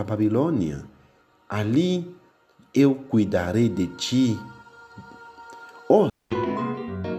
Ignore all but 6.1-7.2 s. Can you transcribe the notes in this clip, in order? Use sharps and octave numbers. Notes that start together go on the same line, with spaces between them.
A2 F4 F#4 B4 B5
D3 G#3 B3 C4 E4
C3 A#3 B3 G#4 C6
A#3 G4
F#2
F#3 A#3 D#4